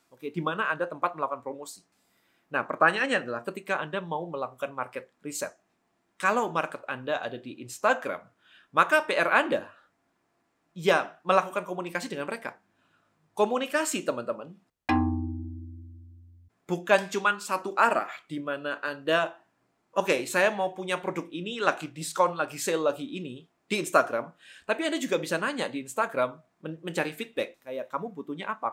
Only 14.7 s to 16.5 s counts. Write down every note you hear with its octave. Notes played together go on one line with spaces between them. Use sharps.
F2 B3 D#4 E4 G5 C6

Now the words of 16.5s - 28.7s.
bukan cuma satu arah di mana Anda oke, okay, saya mau punya produk ini lagi diskon, lagi sale lagi ini di Instagram, tapi Anda juga bisa nanya di Instagram men mencari feedback kayak kamu butuhnya apa?